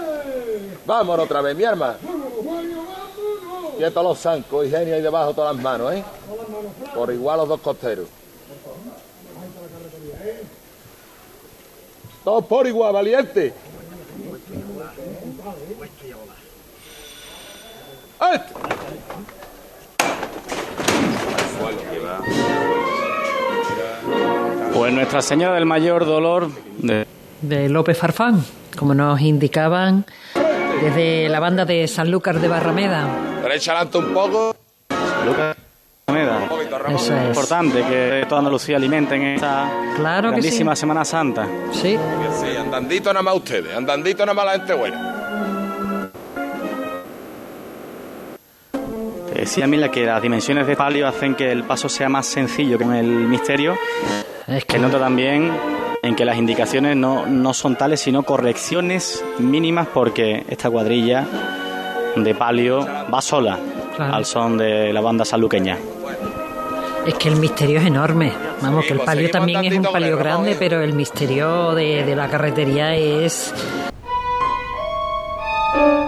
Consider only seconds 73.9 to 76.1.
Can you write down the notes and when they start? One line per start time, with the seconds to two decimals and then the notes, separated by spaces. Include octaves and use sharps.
74.06 B4
74.41 C6
74.77 D#5 E5 C#6
75.40 A5 D#6
75.73 C#4 D4